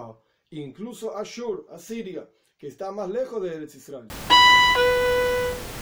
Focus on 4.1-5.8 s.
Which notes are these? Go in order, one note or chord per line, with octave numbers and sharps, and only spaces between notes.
B5
B4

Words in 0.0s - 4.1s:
Incluso Ashur, Asiria, que está más lejos de Eretz Israel.